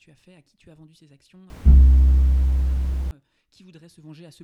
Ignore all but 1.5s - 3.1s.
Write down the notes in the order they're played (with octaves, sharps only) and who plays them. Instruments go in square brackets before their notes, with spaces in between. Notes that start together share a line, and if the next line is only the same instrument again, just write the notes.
[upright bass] C2 E3